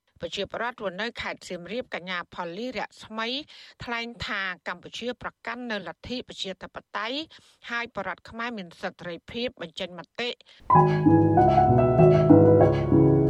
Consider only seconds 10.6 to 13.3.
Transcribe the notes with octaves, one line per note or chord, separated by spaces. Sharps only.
B5
G#1 G#5
G#2 E3
C#2 F#5
E5
F#5
B2
E5
G#1 E5
E5
G#2 E3 B4
B4
C#2 C#5
C#3 E3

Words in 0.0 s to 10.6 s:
ប្រជាប្រដ្ឋរស់នៅខេត្តសៀមរាបកញ្ញាផលីរស្មីថ្លែងថាកម្ពុជាប្រកាន់នៅលទ្ធិប្រជាធិបតេយ្យហើយប្រដ្ឋខ្មែរមានសិទ្ធិសេរីភាពបញ្ចេញមតិ